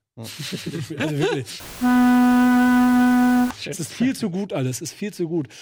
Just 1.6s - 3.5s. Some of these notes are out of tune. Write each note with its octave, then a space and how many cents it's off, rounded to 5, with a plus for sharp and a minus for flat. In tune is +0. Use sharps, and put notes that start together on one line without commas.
B3 +5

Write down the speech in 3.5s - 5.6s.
Es ist viel zu gut alles. Es ist viel zu gut.